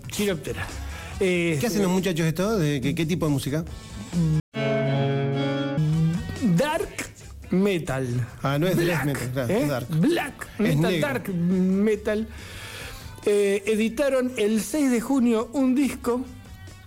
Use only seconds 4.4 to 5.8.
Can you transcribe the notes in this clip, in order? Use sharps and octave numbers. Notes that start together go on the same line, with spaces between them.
C#3 A3
A#2 C#3
C#4 D4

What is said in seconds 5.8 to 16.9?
Dark metal. Ah, no es Black, metal, claro, ¿eh? es dark. Black metal, dark metal. Eh, editaron el 6 de junio un disco